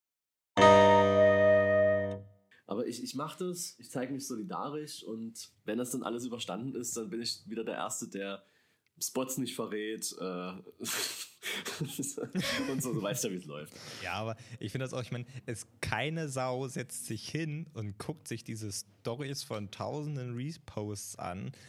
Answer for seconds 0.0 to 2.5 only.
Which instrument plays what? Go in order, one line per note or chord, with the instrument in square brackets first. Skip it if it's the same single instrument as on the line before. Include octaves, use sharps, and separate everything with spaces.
[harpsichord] G2 D#4 [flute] A#5
[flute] D#5